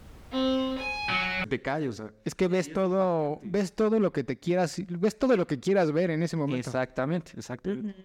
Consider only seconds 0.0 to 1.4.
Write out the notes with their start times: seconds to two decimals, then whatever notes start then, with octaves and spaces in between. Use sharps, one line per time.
0.32 C4
0.78 G#5
1.09 F#3